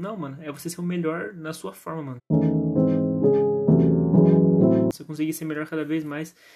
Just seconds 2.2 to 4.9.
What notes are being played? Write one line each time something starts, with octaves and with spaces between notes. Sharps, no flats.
E2 D#3 A3 C#4
G#2 E3 C4
C#3 G#3 C#4 G#4
E2 C3 F#3 A3 C#4
F#2 E3 G#3 C#4
A2 F#3 C4 E4